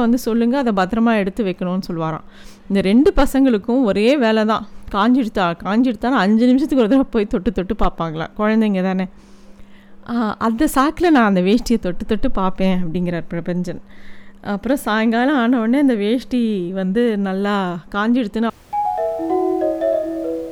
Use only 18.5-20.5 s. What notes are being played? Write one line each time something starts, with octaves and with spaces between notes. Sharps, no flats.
G#5
F#5
A#4 E5
E4
F#4 F#5
E4
C#5 D#5
C#5 E5
D#5
E4
B4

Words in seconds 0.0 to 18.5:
வந்து சொல்லுங்கள் அதை பத்திரமா எடுத்து வைக்கணும்னு சொல்லுவாராம். இந்த ரெண்டு பசங்களுக்கும் ஒரே வேலை தான். காஞ்சிடுத்தா காஞ்சிடுத்தானா அஞ்சு நிமிஷத்துக்கு ஒரு தடவை போய் தொட்டு தொட்டு பார்ப்பாங்களா? குழந்தைங்க தானே. அந்த சாக்கில் நான் அந்த வேஷ்டியை தொட்டு தொட்டு பார்ப்பேன் அப்படிங்கிறார் பிரபஞ்சன். அப்புறம் சாயங்காலம் ஆனவுடனே அந்த வேஷ்டி வந்து நல்லா காஞ்சிடுத்துன்னு